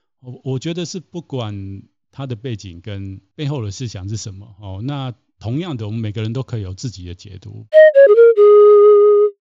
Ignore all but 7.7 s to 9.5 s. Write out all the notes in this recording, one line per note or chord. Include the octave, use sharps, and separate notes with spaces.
D#5
C#5
G#4
A#4
G#4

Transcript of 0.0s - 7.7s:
我我觉得是不管他的背景跟背后的思想是什么哦，那同样的，我们每个人都可以有自己的解读。